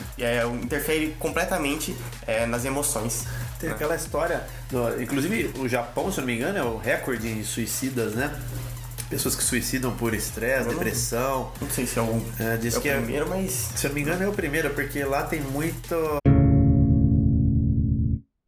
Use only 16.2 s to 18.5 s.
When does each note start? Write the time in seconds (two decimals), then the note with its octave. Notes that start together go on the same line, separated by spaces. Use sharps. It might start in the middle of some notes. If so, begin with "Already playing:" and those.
16.26 E1 D2 A2 C#3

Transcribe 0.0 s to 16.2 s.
é, interfere completamente é, nas emoções. Tem aquela história, do, inclusive o Japão, se eu não me engano, é o recorde em suicidas, né? pessoas que suicidam por estresse, depressão. Não sei se é o, é, diz é que o primeiro, é, mas. Se eu não me engano, é o primeiro, porque lá tem muito.